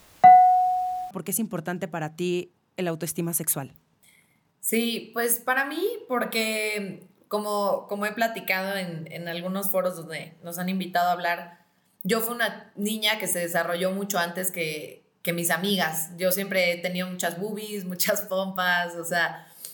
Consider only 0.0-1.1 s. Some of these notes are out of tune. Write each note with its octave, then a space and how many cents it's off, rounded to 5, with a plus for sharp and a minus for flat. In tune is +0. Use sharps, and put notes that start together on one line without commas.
F#5 -15